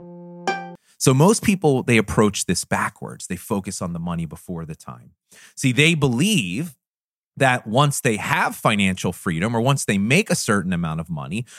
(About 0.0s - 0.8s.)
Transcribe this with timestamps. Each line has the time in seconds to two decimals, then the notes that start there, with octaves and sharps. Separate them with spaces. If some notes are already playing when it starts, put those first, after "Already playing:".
Already playing: F3
0.47 G4